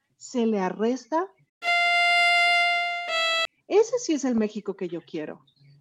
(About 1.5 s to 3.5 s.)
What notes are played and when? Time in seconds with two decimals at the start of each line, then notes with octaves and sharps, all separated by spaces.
1.64 F5
3.10 E5